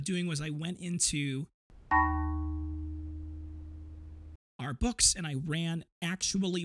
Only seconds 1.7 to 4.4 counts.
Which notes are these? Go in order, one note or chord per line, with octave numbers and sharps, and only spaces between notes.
D#2 A5 B5 C#6 A#6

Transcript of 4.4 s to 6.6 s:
our books and I ran actually